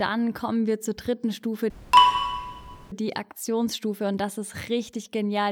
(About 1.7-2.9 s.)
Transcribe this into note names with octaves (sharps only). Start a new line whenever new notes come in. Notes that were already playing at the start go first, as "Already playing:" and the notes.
B5 C#6